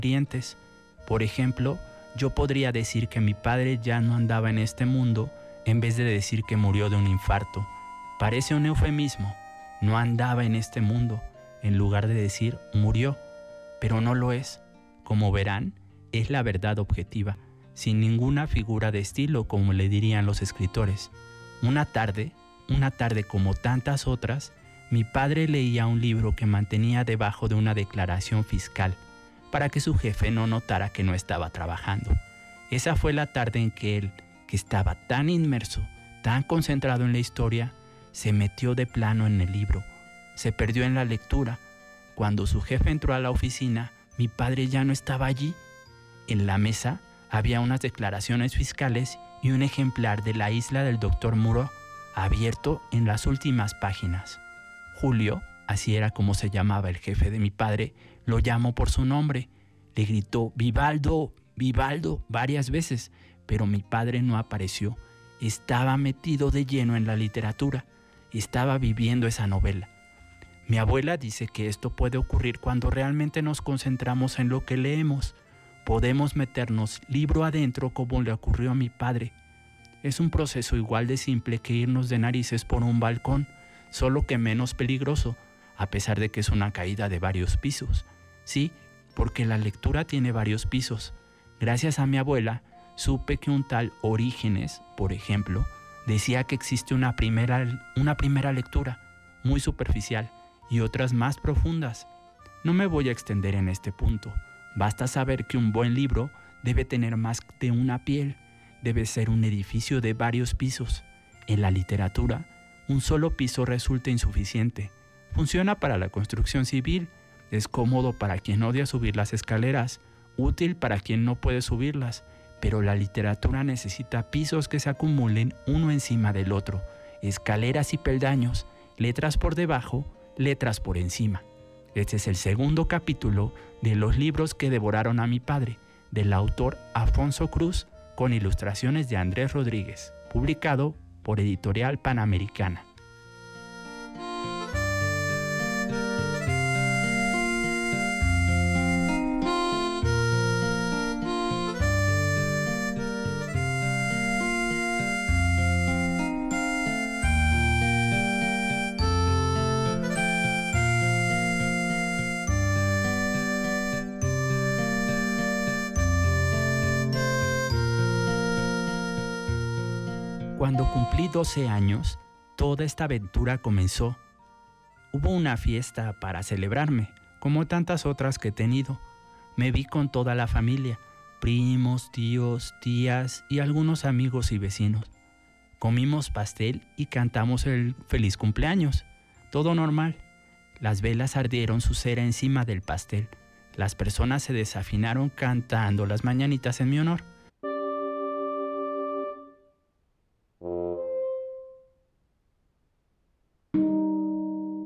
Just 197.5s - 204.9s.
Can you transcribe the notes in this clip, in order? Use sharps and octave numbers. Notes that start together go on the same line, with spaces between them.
C#4 G4 D5
F2
C5
G3 D#4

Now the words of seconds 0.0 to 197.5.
hirientes. Por ejemplo, yo podría decir que mi padre ya no andaba en este mundo en vez de decir que murió de un infarto. Parece un eufemismo. No andaba en este mundo en lugar de decir murió, pero no lo es. Como verán, es la verdad objetiva, sin ninguna figura de estilo como le dirían los escritores. Una tarde, una tarde como tantas otras, mi padre leía un libro que mantenía debajo de una declaración fiscal para que su jefe no notara que no estaba trabajando. Esa fue la tarde en que él, que estaba tan inmerso, tan concentrado en la historia, se metió de plano en el libro, se perdió en la lectura. Cuando su jefe entró a la oficina, mi padre ya no estaba allí. En la mesa había unas declaraciones fiscales y un ejemplar de la isla del doctor Muro abierto en las últimas páginas. Julio, así era como se llamaba el jefe de mi padre, lo llamó por su nombre. Le gritó Vivaldo, Vivaldo varias veces, pero mi padre no apareció. Estaba metido de lleno en la literatura, estaba viviendo esa novela. Mi abuela dice que esto puede ocurrir cuando realmente nos concentramos en lo que leemos podemos meternos libro adentro como le ocurrió a mi padre. Es un proceso igual de simple que irnos de narices por un balcón, solo que menos peligroso, a pesar de que es una caída de varios pisos. Sí, porque la lectura tiene varios pisos. Gracias a mi abuela, supe que un tal Orígenes, por ejemplo, decía que existe una primera, una primera lectura, muy superficial, y otras más profundas. No me voy a extender en este punto. Basta saber que un buen libro debe tener más de una piel, debe ser un edificio de varios pisos. En la literatura, un solo piso resulta insuficiente. Funciona para la construcción civil, es cómodo para quien odia subir las escaleras, útil para quien no puede subirlas, pero la literatura necesita pisos que se acumulen uno encima del otro, escaleras y peldaños, letras por debajo, letras por encima. Este es el segundo capítulo de los libros que devoraron a mi padre, del autor Afonso Cruz, con ilustraciones de Andrés Rodríguez, publicado por Editorial Panamericana. Cuando cumplí 12 años, toda esta aventura comenzó. Hubo una fiesta para celebrarme, como tantas otras que he tenido. Me vi con toda la familia, primos, tíos, tías y algunos amigos y vecinos. Comimos pastel y cantamos el feliz cumpleaños. Todo normal. Las velas ardieron su cera encima del pastel. Las personas se desafinaron cantando las mañanitas en mi honor.